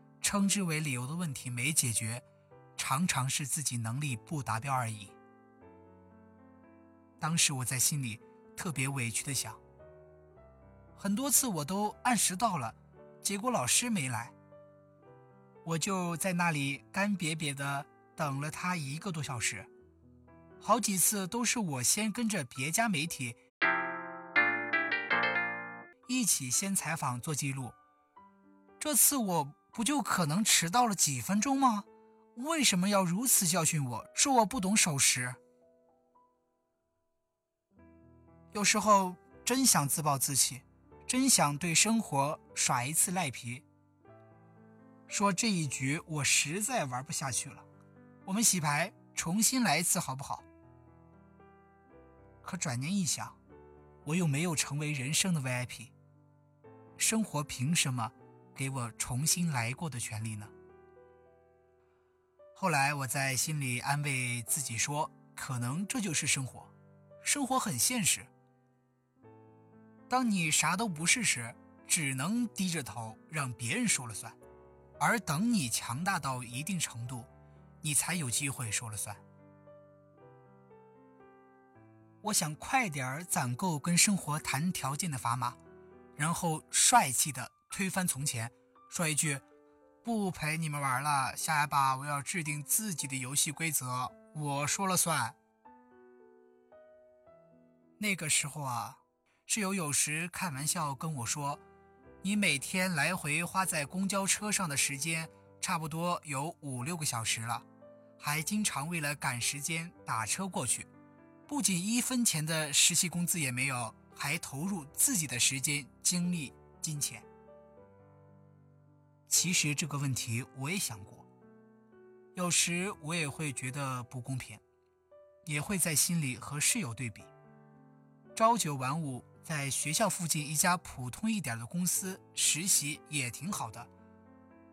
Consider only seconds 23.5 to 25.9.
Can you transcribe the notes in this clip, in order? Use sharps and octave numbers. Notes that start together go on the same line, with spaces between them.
C3 F3 C4 E4 G4
A#2 A3 D4 F4
E4 G4
G4 A#4
A#2 F3 A#3 D4 A4 C5
A4 C5
F4